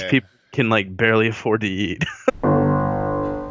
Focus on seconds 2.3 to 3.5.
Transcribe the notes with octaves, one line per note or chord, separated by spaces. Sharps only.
G1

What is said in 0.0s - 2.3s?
people can like barely afford to eat.